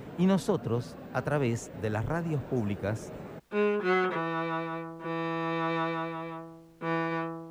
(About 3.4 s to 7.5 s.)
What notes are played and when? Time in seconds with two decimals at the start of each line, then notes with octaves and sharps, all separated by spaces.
3.53 G#3
3.83 F#3
4.12 E3
5.02 E3
6.83 E3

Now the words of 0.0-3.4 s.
Y nosotros, a través de las radios públicas